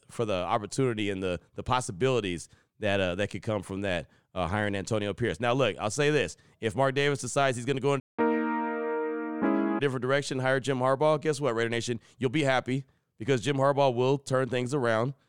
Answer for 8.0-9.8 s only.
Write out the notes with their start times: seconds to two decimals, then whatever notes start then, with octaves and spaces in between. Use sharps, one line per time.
8.18 A#3 D#4 A#4
9.42 G#3 C#4 E4 G#4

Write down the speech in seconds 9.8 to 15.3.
different direction, hire Jim Harbaugh, guess what, Raider Nation, you'll be happy because Jim Harbaugh will turn things around.